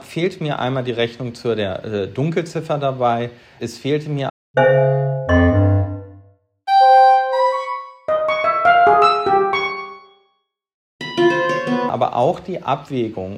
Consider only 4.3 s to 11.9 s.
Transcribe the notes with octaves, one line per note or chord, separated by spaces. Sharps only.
C#3 C5 E5 G#5
F2 D#5 C6
G2
G5
C5
B5
C#6
D#5
C#6
E5
F5
G#4
E6
G4
C#6
B5
F4
C5
C#5
B3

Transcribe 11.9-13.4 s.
aber auch die Abwägung,